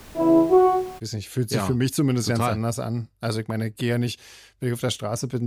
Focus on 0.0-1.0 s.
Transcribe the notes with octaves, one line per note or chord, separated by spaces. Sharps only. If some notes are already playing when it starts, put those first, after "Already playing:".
E2 C#3 E3 E4
F#4